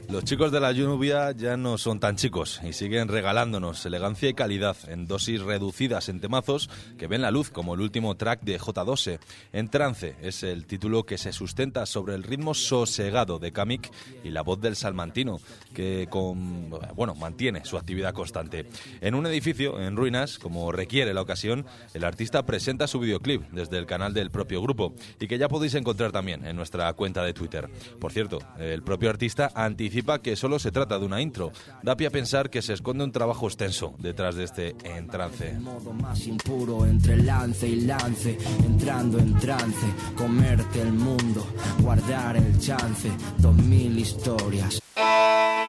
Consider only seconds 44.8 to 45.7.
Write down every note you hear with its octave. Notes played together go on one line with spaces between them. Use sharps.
A3 E4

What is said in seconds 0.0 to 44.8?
Los chicos de la lluvia ya no son tan chicos y siguen regalándonos elegancia y calidad en dosis reducidas en temazos que ven la luz como el último track de J12. En trance es el título que se sustenta sobre el ritmo sosegado de Kamik y la voz del salmantino que con, bueno, mantiene su actividad constante. En un edificio en ruinas, como requiere la ocasión, el artista presenta su videoclip desde el canal del propio grupo y que ya podéis encontrar también en nuestra cuenta de Twitter. Por cierto, el propio artista anticipa que solo se trata de una intro. Da pie a pensar que se esconde un trabajo extenso detrás de este en trance. modo más impuro entre lance y lance, entrando en trance.